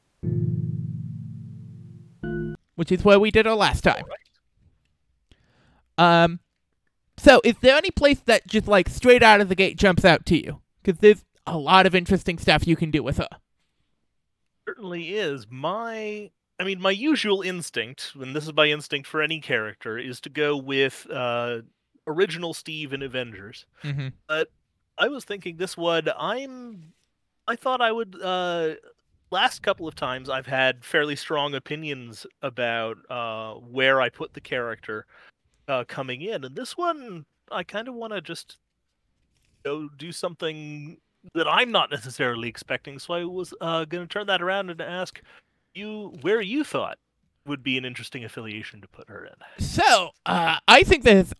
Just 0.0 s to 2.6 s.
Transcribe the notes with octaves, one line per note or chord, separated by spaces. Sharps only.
G#2 B2 D#3 F3 A3
A1 D#3 A3 F4 F#6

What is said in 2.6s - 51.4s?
which is where we did her last time. Um, so is there any place that just like straight out of the gate jumps out to you? Because there's a lot of interesting stuff you can do with her. Certainly is. My i mean my usual instinct and this is my instinct for any character is to go with uh original steve in avengers. Mm-hmm. i was thinking this one i'm i thought i would uh last couple of times I've had fairly strong opinions about uh, where I put the character uh, coming in, and this one I kind of want to just go do something that I'm not necessarily expecting. So I was uh, going to turn that around and ask you where you thought would be an interesting affiliation to put her in. So, uh, I think there's